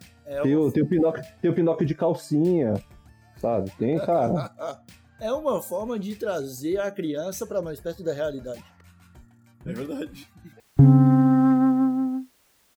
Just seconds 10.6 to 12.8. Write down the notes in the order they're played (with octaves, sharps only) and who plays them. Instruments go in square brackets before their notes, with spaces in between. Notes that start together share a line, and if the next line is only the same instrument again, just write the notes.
[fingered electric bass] C#3 [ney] C4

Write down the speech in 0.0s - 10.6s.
É Tem o, tem, o Pinóquio, tem o Pinóquio de calcinha, sabe? Tem, cara. é uma forma de trazer a criança para mais perto da realidade. É verdade.